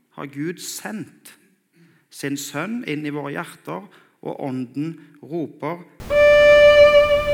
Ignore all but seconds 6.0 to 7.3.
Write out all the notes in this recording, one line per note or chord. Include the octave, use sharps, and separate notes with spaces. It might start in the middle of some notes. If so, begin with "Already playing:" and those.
D5